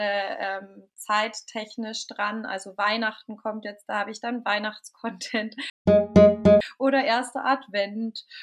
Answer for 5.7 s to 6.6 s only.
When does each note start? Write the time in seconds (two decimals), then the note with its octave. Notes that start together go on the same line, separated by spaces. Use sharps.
5.87 G#3
6.16 G#3
6.45 G#3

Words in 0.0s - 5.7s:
ähm, zeittechnisch dran. Also Weihnachten kommt jetzt, da habe ich dann Weihnachtscontent